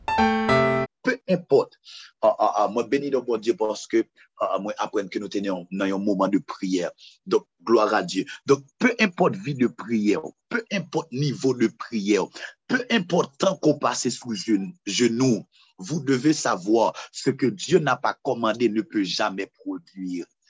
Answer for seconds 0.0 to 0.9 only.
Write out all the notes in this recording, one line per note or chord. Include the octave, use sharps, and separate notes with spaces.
A5
A3 G5
C3 E5